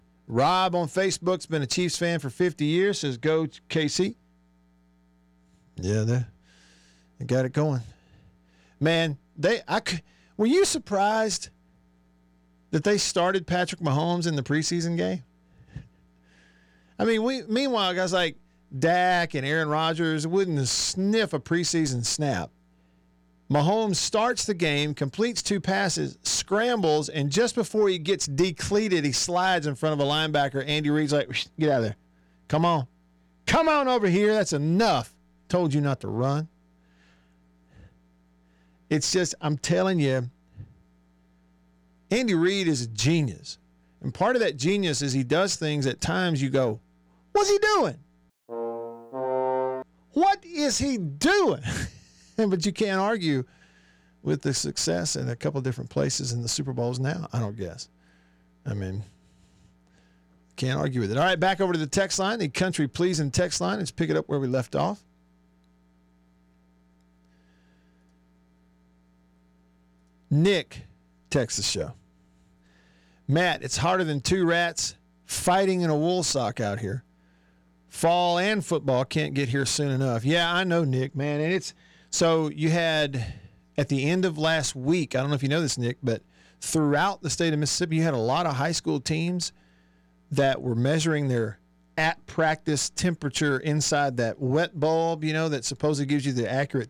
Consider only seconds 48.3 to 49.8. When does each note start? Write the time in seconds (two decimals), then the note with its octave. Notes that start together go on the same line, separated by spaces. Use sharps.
48.49 A#2
49.13 C3